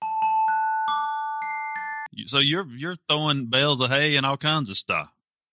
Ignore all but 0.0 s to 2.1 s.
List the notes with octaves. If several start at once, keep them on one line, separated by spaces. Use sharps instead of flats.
A5
A5
F#6
D6
C7
A6